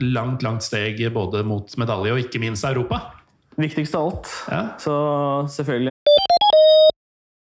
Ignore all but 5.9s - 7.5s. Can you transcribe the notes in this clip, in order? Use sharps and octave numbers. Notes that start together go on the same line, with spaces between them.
D5
G5
F5
G#5
D#5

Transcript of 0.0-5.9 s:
langt, langt steg både mot medalje og ikke minst Europa. Viktigst av alt. Ja. Så selvfølgelig